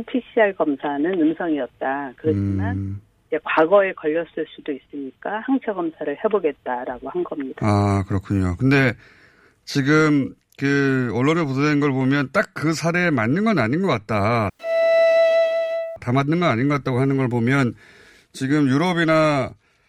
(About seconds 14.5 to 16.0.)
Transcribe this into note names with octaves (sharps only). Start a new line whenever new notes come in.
E5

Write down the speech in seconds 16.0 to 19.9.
다 맞는 건 아닌 것 같다고 하는 걸 보면 지금 유럽이나